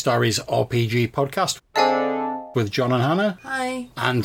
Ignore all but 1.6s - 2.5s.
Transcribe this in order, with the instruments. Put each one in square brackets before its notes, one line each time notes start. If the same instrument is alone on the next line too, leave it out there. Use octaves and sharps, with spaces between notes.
[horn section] D3 [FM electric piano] C4 G#4 A5 [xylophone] D#5 F5 G#5